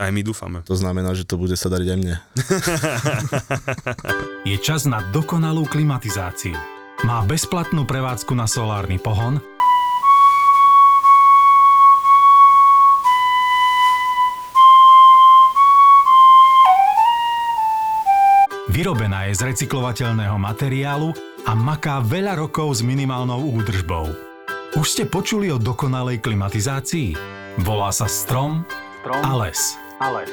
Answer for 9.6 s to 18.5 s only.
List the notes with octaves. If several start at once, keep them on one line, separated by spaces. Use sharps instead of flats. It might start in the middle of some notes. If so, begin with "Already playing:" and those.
Already playing: B5
C#6
C#6
C#6
C#6
B5
C6
C#6
C6
F#5
G5
G#5
A5
A#5
A5
G5